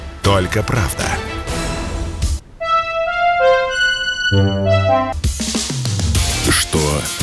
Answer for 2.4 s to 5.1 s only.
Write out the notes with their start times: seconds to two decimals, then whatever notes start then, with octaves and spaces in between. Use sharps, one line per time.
2.60 E5
3.06 F5
3.39 C5
3.69 F#6
4.31 G2
4.65 E5
4.87 C4